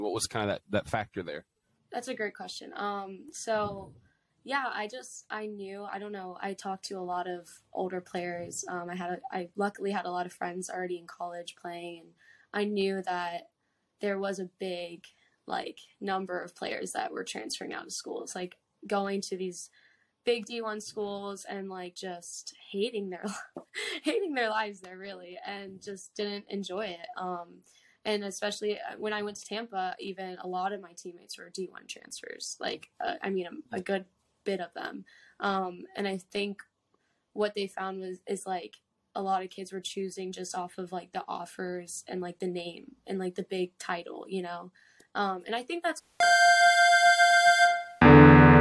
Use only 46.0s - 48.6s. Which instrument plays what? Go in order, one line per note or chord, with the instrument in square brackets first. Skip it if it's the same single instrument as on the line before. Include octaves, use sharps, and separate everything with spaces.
[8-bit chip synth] F5 G6
[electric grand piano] E2 D3